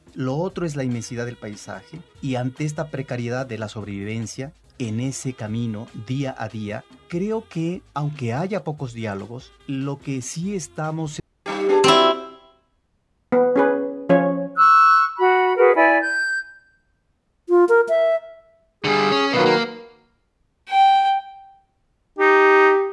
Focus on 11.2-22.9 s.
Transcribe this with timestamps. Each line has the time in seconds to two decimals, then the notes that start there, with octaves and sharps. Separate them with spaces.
11.46 G3 D#4 G4
11.69 B3 D4 G#4
11.84 C4 E4 F#4 D5
13.32 B3
13.56 C#4 G#4 B4
14.09 F3 C#4 C#5
14.58 C#6 E6 F#6
15.17 F#4 B5
15.57 F#4 G#4 A#4 B4
15.75 E4 D5 G#5 B5
16.01 G6
17.49 F4
17.69 A#4
17.89 E5
18.84 D3 G3 G#4
19.12 C#4
19.33 B2 D#3 F#3 F4 B4
19.46 A#3
20.69 G5
22.19 D#4 G4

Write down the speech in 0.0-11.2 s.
Lo otro es la inmensidad del paisaje y ante esta precariedad de la sobrevivencia, en ese camino día a día, creo que aunque haya pocos diálogos, lo que sí estamos